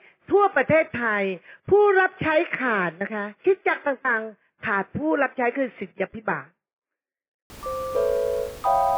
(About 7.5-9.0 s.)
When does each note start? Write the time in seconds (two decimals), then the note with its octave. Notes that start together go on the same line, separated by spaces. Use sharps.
7.63 C5 D6
7.95 A4 B4 C#5 E5
8.64 C#5 E5 F5 G5 B5 D#6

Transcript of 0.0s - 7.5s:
ทั่วประเทศไทยผู้รับใช้ขาดนะคะ คิดจักต่างๆ ขาดผู้รับใช้คือสิทธิพิบาล